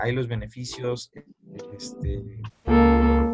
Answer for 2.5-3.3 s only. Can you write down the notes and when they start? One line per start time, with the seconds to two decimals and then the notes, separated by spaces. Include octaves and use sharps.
2.67 C#2 A#3 A4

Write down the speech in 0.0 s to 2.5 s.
hay los beneficios, este,